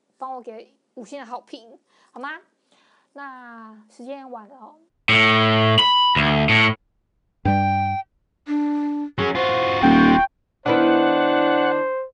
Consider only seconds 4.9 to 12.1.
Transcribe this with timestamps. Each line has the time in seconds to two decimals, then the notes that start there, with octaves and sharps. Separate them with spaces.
5.09 A2
5.79 B5
6.16 D2
6.49 A2
7.45 G2 G3 G5
8.48 D4
9.19 F#3 C#4 G#4
9.35 F4 F#4 C5
9.82 D#1 G5 C#6
10.66 D#3 B3 D4 E4 C5 F#5